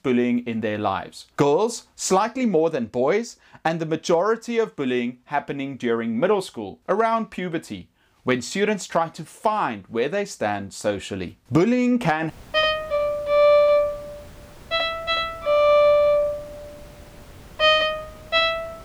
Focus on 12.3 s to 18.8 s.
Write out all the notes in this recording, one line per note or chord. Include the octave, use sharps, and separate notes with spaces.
D#5
D5
D5
E5
E5
D5
D#5
E5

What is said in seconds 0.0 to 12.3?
bullying in their lives. Girls, slightly more than boys, and the majority of bullying happening during middle school, around puberty, when students try to find where they stand socially. Bullying can